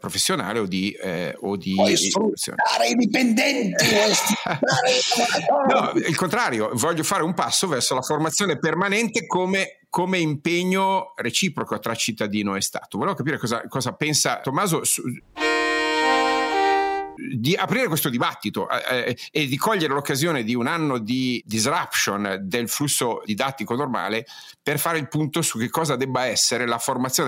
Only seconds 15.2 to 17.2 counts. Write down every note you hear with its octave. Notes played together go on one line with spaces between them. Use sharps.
D#4 F4 A#4
C4 F5
G4